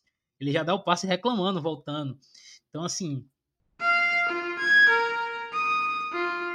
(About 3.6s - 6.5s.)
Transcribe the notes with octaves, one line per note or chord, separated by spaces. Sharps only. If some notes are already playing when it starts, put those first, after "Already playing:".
F5
F4
G#6
A#4
D#6
F4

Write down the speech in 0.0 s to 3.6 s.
Ele já dá o passe reclamando, voltando. Então, assim,